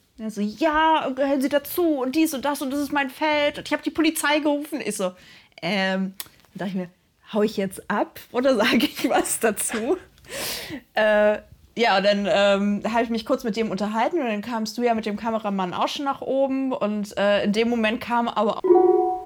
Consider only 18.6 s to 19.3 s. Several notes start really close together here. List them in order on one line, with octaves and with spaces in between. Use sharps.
F#4 F4 G#4 F#5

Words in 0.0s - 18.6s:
Er so, ja, gehören Sie dazu und dies und das und das ist mein Feld und ich habe die Polizei gerufen. Ich so, ähm, da dachte ich mir, hau ich jetzt ab oder sage ich was dazu? äh, ja, und dann ähm, habe ich mich kurz mit dem unterhalten und dann kamst du ja mit dem Kameramann auch schon nach oben und äh, in dem Moment kam aber